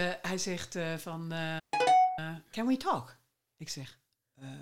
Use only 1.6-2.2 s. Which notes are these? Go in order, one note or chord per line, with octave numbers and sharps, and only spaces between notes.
G#5
B4
F#5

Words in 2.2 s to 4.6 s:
can we talk? Ik zeg,